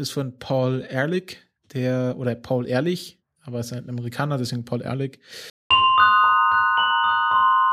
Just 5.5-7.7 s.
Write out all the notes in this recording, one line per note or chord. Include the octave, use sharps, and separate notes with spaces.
C6 F7
D#6 F#6
A#5
D#6 F#6
A#5 F#7
D#6
F#6
C6